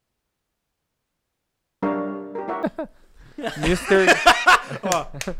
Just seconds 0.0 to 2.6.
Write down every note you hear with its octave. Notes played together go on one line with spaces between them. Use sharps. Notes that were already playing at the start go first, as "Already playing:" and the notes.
G3 D4 A#4 C#5 E5 F5
G4 A#4
E4 A#4 C#5 E5 F#5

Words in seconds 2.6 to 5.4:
Mr. Ó,